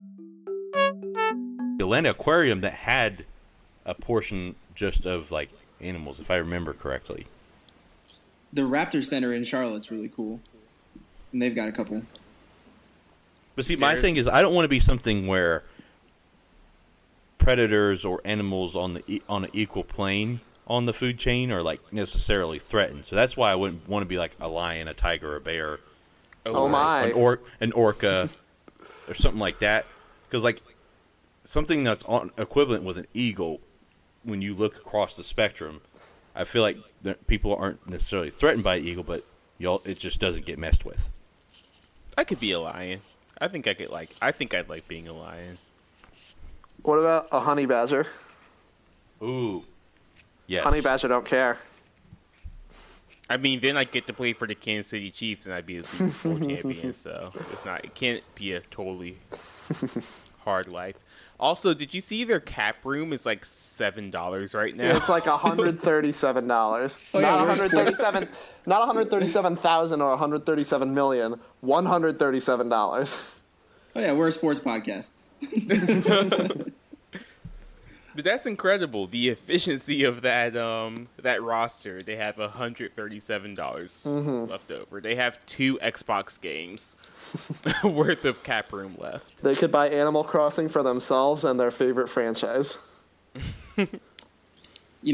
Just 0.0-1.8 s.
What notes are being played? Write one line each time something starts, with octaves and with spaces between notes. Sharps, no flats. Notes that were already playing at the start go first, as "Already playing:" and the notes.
Already playing: G3
E4
G4
G3 C#5
G4
A4
B3
B3